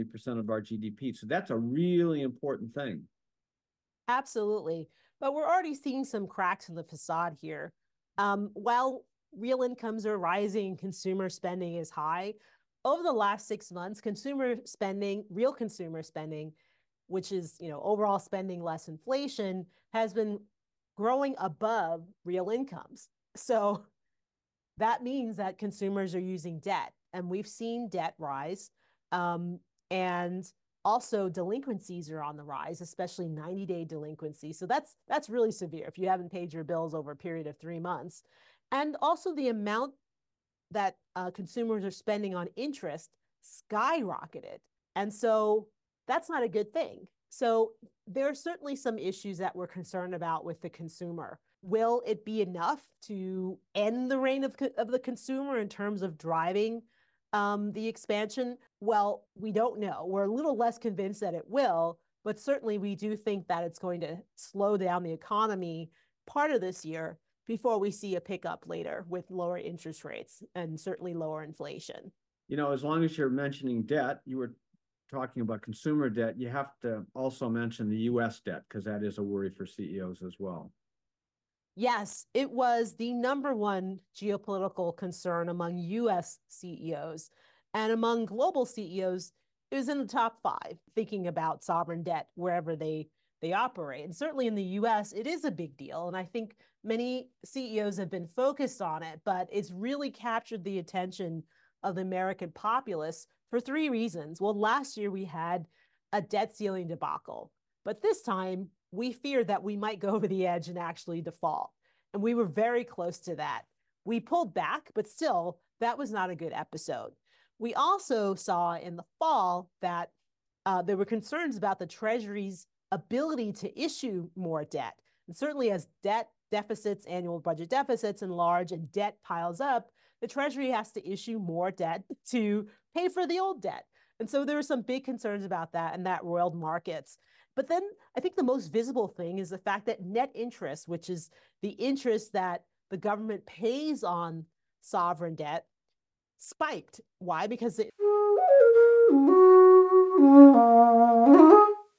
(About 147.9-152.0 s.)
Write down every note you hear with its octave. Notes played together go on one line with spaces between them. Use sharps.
G#4
F#5
C#5
A#4
A#4
C#4
F#4
C#4
A#3
C#4
F#4
D#4
G#4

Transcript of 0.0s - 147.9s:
percent of our GDP. So that's a really important thing. Absolutely, but we're already seeing some cracks in the facade here. Um, while real incomes are rising, consumer spending is high over the last six months, consumer spending, real consumer spending, which is you know overall spending less inflation, has been growing above real incomes. So that means that consumers are using debt, and we've seen debt rise, um, and also delinquencies are on the rise, especially 90-day delinquency. So that's that's really severe if you haven't paid your bills over a period of three months, and also the amount that uh, consumers are spending on interest skyrocketed. And so that's not a good thing. So there are certainly some issues that we're concerned about with the consumer. Will it be enough to end the reign of, of the consumer in terms of driving um, the expansion? Well, we don't know. We're a little less convinced that it will, but certainly we do think that it's going to slow down the economy part of this year before we see a pickup later with lower interest rates and certainly lower inflation. You know, as long as you're mentioning debt, you were talking about consumer debt, you have to also mention the US debt because that is a worry for CEOs as well. Yes, it was the number one geopolitical concern among US CEOs. And among global CEOs, it was in the top five, thinking about sovereign debt wherever they they operate. And certainly in the US, it is a big deal. And I think many CEOs have been focused on it, but it's really captured the attention of the American populace for three reasons. Well, last year we had a debt ceiling debacle, but this time we feared that we might go over the edge and actually default. And we were very close to that. We pulled back, but still, that was not a good episode. We also saw in the fall that uh, there were concerns about the Treasury's ability to issue more debt. And certainly as debt deficits, annual budget deficits enlarge and debt piles up, the Treasury has to issue more debt to pay for the old debt. And so there were some big concerns about that, and that roiled markets. But then I think the most visible thing is the fact that net interest, which is the interest that the government pays on sovereign debt, spiked. Why? Because